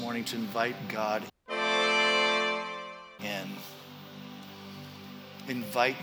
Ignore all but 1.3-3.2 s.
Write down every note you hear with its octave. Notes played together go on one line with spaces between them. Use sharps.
F3 A3 C4 C5 D5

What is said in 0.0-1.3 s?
morning to invite God